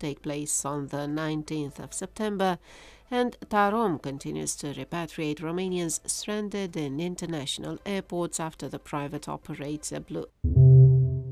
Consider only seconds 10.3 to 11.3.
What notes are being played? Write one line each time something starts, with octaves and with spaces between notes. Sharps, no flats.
E2
F2
C3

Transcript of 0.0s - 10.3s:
take place on the 19th of September and Tarom continues to repatriate Romanians stranded in international airports after the private operator Blue